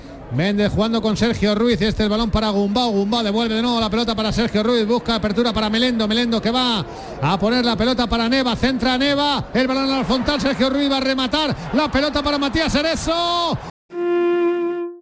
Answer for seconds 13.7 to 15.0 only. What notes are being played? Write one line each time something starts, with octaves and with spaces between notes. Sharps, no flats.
F4